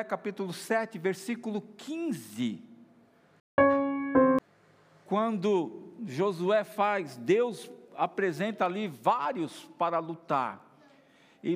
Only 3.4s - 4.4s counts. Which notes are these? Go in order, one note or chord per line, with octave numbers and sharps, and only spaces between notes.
C#4 C#5
C4 C5